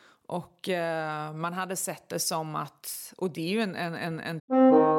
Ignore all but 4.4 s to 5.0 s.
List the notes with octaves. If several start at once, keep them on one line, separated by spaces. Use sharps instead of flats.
C4
D#3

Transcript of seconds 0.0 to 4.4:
Och eh, man hade sett det som att, och det är ju en, en, en